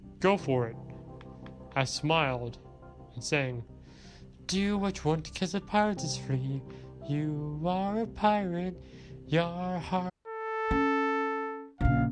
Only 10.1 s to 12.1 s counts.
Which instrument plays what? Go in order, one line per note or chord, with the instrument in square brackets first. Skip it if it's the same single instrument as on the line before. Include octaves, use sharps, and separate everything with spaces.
[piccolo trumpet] A4
[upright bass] C#4
[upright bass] A#1 C#3 [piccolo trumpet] F5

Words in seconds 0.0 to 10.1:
Go for it. I smiled and sang, Do what you want because a pirate is free. You are a pirate. Your